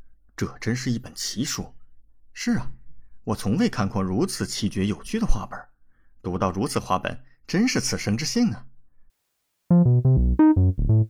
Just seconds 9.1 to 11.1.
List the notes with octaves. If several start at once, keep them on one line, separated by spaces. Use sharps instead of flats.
F3
B2
C3
B1
D#4
F#2
D1
A2